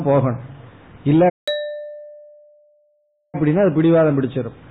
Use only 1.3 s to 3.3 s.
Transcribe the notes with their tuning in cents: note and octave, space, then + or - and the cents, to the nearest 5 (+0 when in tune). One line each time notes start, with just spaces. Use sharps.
D5 +20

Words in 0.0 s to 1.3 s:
போகணும். இல்ல